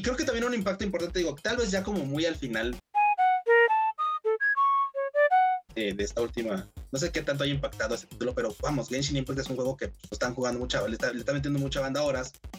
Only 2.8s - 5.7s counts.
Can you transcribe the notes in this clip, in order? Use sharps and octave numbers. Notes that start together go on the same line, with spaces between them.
G#5
F#5
A#4
A5
D#6
A4
G#6
C#6
C#5
D5
F#5